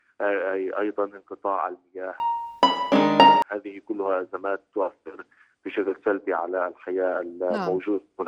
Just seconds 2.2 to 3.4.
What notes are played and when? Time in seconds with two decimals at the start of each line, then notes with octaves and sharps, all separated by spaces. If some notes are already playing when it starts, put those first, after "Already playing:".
Already playing: A#5
2.63 B5
2.92 D#3 G#3 D4
3.20 A#5